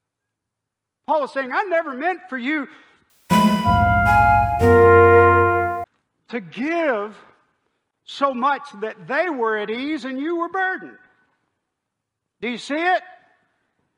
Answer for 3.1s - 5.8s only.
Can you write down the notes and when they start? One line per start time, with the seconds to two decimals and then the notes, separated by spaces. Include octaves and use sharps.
3.31 F3 G#3 A3 B5
3.66 A#1 E2 G#2 F5
4.06 G#5
4.60 F#2 B3 F4 A#4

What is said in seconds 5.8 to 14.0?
to give so much that they were at ease and you were burdened. Do you see it?